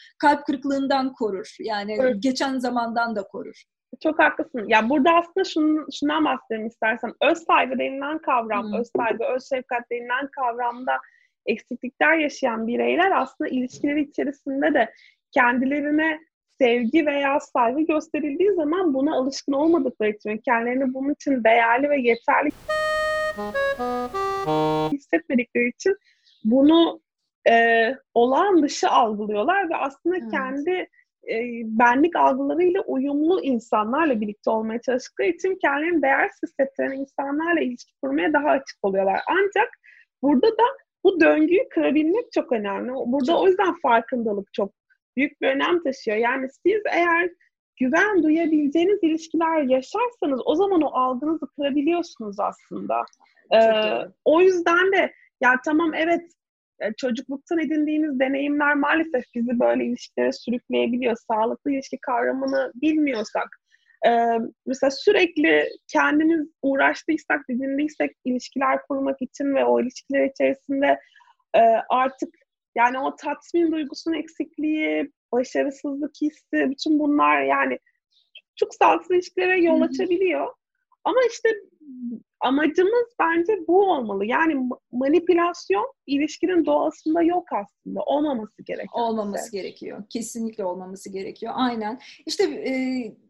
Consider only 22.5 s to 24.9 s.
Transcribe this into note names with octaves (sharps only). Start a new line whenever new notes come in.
D#5
G#3
C#5
B3
G4
D#3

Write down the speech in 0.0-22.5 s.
kalp kırıklığından korur. Yani evet. geçen zamandan da korur. Çok haklısın. Ya burada aslında şunun, şundan bahsedelim istersen. Öz saygı denilen kavram, hmm. öz saygı, öz şefkat denilen kavramda eksiklikler yaşayan bireyler aslında ilişkileri içerisinde de kendilerine sevgi veya saygı gösterildiği zaman buna alışkın olmadıkları için, kendilerini bunun için değerli ve yeterli